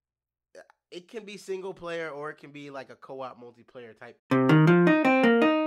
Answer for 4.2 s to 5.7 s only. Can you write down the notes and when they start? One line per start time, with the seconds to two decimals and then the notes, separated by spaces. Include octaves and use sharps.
4.31 C3
4.49 D#3
4.67 F3
4.87 D#4
5.05 C4
5.23 A#3
5.42 D#4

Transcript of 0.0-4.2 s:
Uh, it can be single player or it can be like a co-op multiplayer type